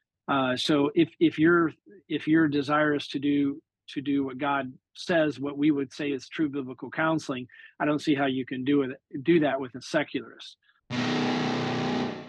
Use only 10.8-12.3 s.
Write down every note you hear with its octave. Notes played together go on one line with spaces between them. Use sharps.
B2 D#3